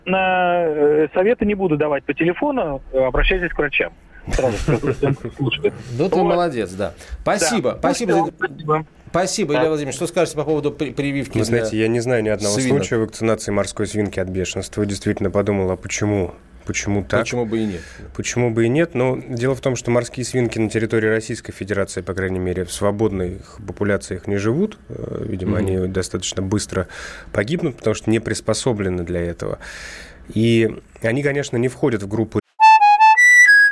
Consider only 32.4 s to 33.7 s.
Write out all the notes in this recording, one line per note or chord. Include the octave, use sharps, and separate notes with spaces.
A5
G#5
A5
B6
G#6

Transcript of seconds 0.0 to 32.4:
э, советы не буду давать по телефону. Обращайтесь к врачам. Ну, ты молодец, да. Спасибо. Спасибо. Спасибо, Илья Владимирович. Что скажете по поводу прививки? Вы знаете, я не знаю ни одного случая вакцинации морской свинки от бешенства. Действительно подумал, а почему? Почему так? Почему бы и нет? Почему бы и нет? Но дело в том, что морские свинки на территории Российской Федерации, по крайней мере, в свободных популяциях не живут. Э, видимо, mm-hmm. они достаточно быстро погибнут, потому что не приспособлены для этого. И они, конечно, не входят в группу